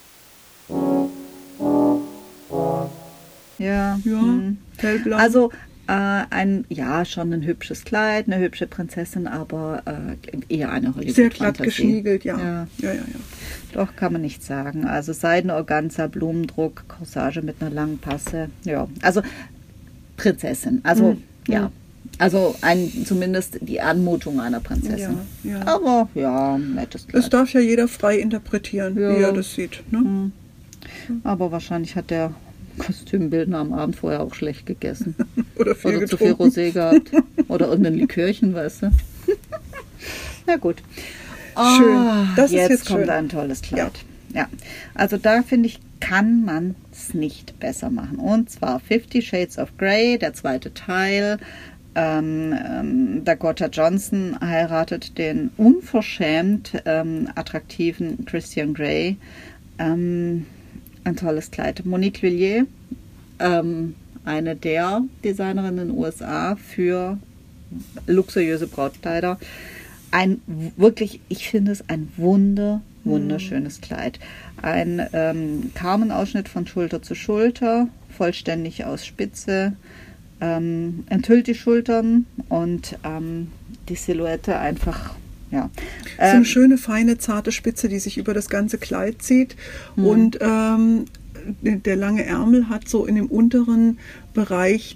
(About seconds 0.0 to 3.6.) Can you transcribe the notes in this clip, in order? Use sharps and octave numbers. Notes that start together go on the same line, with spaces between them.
E2 D3 F#3 C#4
E2 B2 G#3 D4
E2 C#3 E3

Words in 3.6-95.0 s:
Ja. ja hm. hellblau. Also äh, ein, ja, schon ein hübsches Kleid, eine hübsche Prinzessin, aber äh, eher eine hollywood sehr glatt geschniegelt, ja. ja. Ja, ja, ja. Doch, kann man nicht sagen. Also Seidenorganza, Blumendruck, Corsage mit einer langen Passe. Ja, also Prinzessin. Also, Mhm. ja. Also ein, zumindest die Anmutung einer Prinzessin. Ja, ja. Aber ja, nettes Das Kleid. darf ja jeder frei interpretieren, Ja. wie er das sieht. Ne? Aber wahrscheinlich hat der Kostümbildner am Abend vorher auch schlecht gegessen. Oder viel Oder zu viel. Rosé gehabt. Oder irgendein Likörchen, weißt du. Na gut. Schön. Ah, Das ist jetzt, jetzt kommt schön. ein tolles Kleid. Ja. Also da finde ich, kann man es nicht besser machen. Und zwar Fifty Shades of Grey, der zweite Teil. Ähm, ähm, Dakota Johnson heiratet den unverschämt ähm, attraktiven Christian Grey. Ähm, ein tolles Kleid. Monique Lullier, ähm, eine der Designerinnen in den USA für luxuriöse Brautkleider. Ein wirklich, ich finde es ein wunder, wunderschönes Kleid. Ein ähm, Carmen-Ausschnitt von Schulter zu Schulter, vollständig aus Spitze, ähm, enthüllt die Schultern und ähm, die Silhouette einfach, ja. So eine Ähm, schöne, feine, zarte Spitze, die sich über das ganze Kleid zieht. Mhm. Und ähm, der lange Ärmel hat so in dem unteren Bereich,